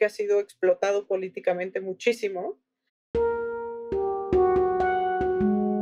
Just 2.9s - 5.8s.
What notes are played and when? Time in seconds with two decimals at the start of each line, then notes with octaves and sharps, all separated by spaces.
3.15 A#4
3.92 G4
4.33 F#4
4.56 F#4
4.80 F#5
5.21 F#4
5.41 G#3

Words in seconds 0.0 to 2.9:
que ha sido explotado políticamente muchísimo.